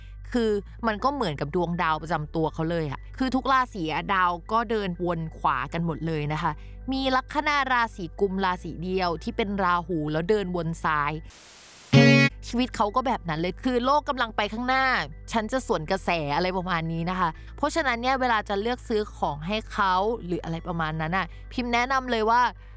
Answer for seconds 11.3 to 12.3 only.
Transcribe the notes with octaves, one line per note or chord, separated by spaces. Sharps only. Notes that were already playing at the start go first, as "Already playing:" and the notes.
C#3 A#3 C#4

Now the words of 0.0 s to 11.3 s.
คือมันก็เหมือนกับดวงดาวประจำตัวเขาเลยค่ะคือทุกราศีดาวก็เดินวนขวากันหมดเลยนะคะมีลัคนาราศีกุมภ์ราศีเดียวที่เป็นราหูแล้วเดินวนซ้าย